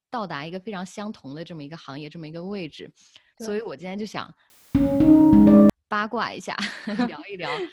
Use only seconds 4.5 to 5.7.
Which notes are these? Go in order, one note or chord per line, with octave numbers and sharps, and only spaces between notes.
C#4
D#4
G#3
D5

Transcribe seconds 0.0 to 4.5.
到达一个非常相同的这么一个行业，这么一个位置，所以我今天就想